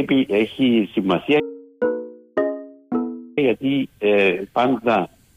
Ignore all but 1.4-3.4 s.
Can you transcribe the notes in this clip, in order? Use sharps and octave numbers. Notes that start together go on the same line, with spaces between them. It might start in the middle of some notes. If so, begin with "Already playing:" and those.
Already playing: C#4 A4 A#4
A#3 D#4 F#4 A4 B4
C#4 F4 G#4 D#5
B3 E4 A4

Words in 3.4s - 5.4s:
γιατί ε, πάντα